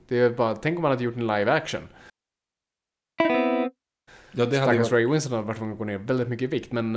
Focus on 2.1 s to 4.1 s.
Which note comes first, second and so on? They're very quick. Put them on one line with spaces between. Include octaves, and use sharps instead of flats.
E4 D#4 B3 C4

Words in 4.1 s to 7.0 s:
Ja, det hade Stackars varit, Ray Winston hade varit tvungen att gå ner väldigt mycket i vikt, men...